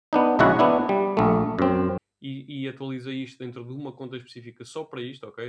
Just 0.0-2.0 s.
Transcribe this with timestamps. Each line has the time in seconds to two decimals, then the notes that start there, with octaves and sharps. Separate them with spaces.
0.13 B3 D4 D#4
0.39 A#1 C#3 G#3 E4 F#4 F#5
0.59 B3 D4 E4
0.89 G3
1.17 A#1 A3
1.59 F#2 C4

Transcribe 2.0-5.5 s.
e, e, atualiza isto dentro de uma conta específica só para isto, ok?